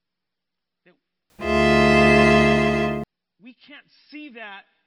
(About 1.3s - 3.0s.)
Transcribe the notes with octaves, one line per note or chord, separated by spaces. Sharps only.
D2 D#4 F4 G#4 E5 C6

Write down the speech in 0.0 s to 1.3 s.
That